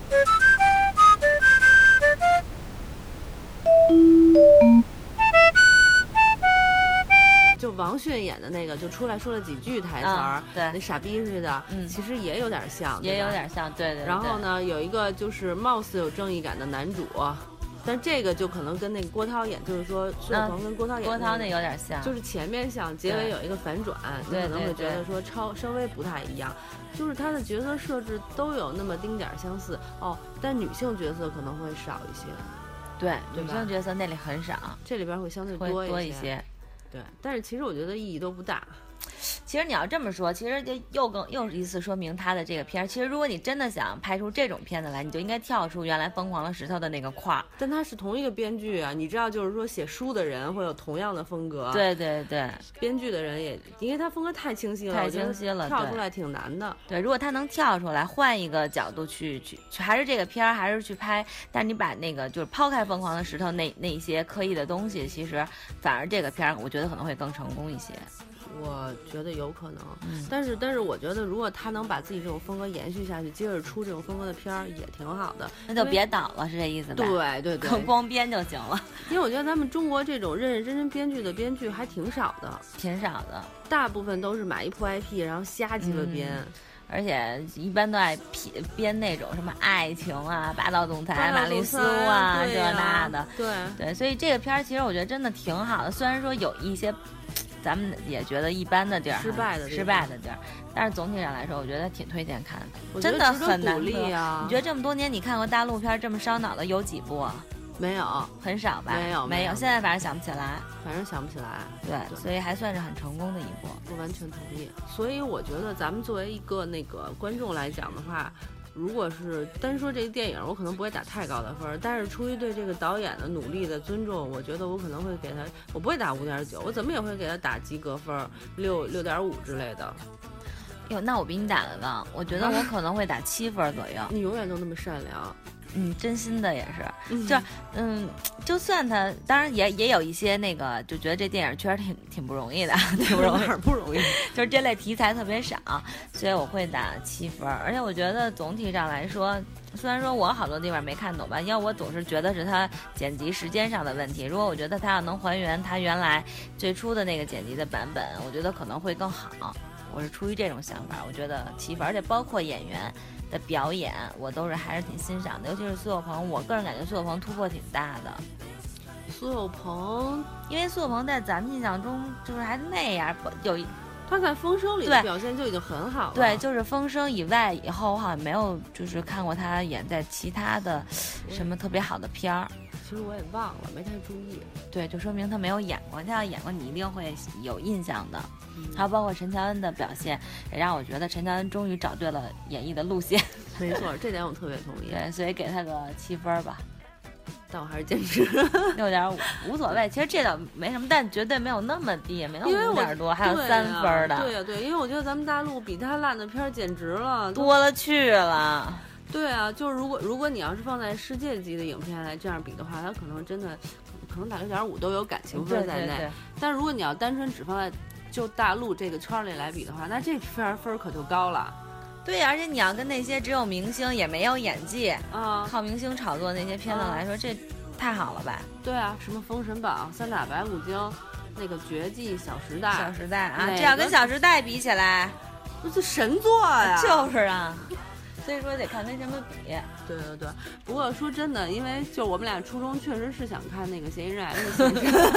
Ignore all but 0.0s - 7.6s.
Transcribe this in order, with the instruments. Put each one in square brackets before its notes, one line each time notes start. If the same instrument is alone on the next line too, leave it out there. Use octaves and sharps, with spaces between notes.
[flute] C#5
E6
G6
G5
D#6
D5
G6
G6
D5
F5
[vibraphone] E5
E4
D5
A#3
[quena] A5
E5
F#6
A5
F#5
G5